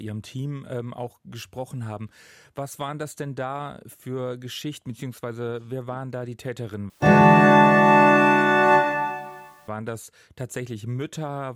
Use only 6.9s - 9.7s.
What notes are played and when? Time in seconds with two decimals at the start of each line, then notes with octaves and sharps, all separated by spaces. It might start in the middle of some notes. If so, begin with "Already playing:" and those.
7.02 D3 E3 G#3 D4 F#4 A5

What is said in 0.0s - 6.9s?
Ihrem Team ähm, auch gesprochen haben. Was waren das denn da für Geschichten, beziehungsweise wer waren da die Täterinnen?